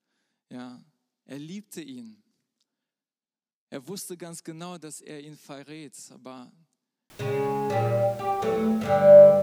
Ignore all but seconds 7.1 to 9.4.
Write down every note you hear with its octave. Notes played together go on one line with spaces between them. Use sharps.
C#3 G#3
A#2 G3
G4
E2 F#3 A3
G2 D3 G3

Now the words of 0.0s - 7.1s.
Ja, er liebte ihn. Er wusste ganz genau, dass er ihn verrät, aber